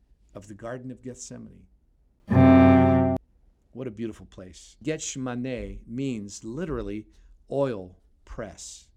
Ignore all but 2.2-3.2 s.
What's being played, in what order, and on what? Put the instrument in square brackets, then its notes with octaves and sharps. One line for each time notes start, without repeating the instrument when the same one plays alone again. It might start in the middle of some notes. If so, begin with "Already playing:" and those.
[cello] F#2 C3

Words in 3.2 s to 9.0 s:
What a beautiful place. Gethsemane means literally oil press.